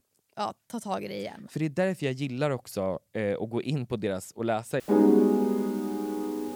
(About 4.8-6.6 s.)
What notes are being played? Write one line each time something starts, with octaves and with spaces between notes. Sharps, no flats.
G3 G#3 B3 C#4 D#4 F#4